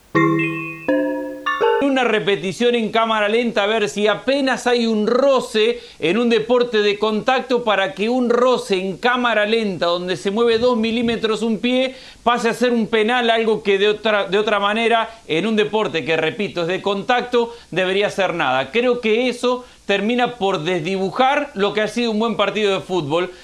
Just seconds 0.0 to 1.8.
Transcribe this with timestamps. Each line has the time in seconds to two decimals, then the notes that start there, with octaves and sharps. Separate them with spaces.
0.15 D#3 E4 C#6 A#6 C7
0.39 D#7 E7
0.88 D4 C5
1.46 C#6 D6 A6 F7
1.61 G#4 A#4 A5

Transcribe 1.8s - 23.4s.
una repetición en cámara lenta a ver si apenas hay un roce en un deporte de contacto para que un roce en cámara lenta donde se mueve dos milímetros un pie pase a ser un penal, algo que de otra, de otra manera en un deporte que repito es de contacto debería ser nada. Creo que eso termina por desdibujar lo que ha sido un buen partido de fútbol